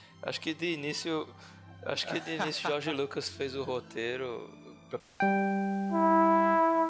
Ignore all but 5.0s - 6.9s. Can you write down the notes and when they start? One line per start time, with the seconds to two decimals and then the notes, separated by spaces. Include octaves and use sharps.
5.20 G3 G5
5.92 E4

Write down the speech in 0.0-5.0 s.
Acho que de início. Acho que de início George Lucas fez o roteiro.